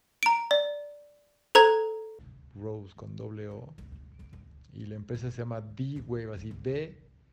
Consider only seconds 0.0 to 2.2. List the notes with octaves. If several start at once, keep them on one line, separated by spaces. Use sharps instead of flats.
A#5 D7
D5
A4 C5 A#5 G#6